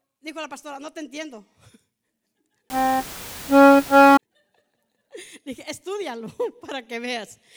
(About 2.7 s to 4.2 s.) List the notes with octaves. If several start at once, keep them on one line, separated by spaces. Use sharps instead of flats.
C4
C#4
C#4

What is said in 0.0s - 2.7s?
dijo la pastora, no te entiendo.